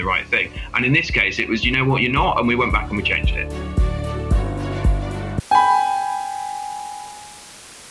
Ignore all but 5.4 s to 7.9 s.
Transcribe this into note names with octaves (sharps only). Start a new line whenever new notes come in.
G5 G#5 B5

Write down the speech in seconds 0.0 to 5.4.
the right thing. And in this case, it was you know what you're not, and we went back and we changed it.